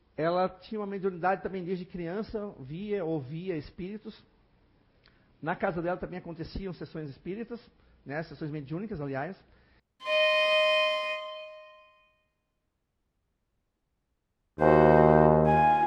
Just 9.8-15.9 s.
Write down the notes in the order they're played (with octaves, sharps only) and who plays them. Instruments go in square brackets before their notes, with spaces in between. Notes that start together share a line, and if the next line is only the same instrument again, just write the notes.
[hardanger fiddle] D#5 C6
[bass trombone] D#2 [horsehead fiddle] F#4 C5
[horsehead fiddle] F4 G#5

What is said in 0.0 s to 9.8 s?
ela tinha uma mediunidade também desde criança, via, ouvia espíritos. Na casa dela também aconteciam sessões espíritas, né, sessões mediúnicas, aliás,